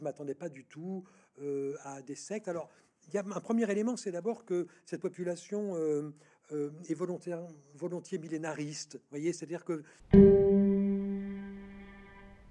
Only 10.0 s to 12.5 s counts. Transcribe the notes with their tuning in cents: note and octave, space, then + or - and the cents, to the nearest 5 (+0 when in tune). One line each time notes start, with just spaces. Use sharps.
G3 +15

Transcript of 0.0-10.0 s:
Je m'attendais pas du tout à des sectes. Alors, il y a un premier élément, c'est d'abord que cette population euh, euh, est volontaire, volontiers millénariste. Voyez, c'est-à-dire que